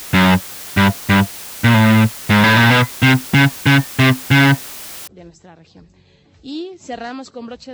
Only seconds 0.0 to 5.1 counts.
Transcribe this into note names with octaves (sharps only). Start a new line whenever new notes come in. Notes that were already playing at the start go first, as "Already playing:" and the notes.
F#2
G2
G2
A#2
A2
G#2
A2
A#2
B2
C3
C#3
C#3
C3
C#3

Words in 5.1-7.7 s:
nuestra región. Y cerramos con broche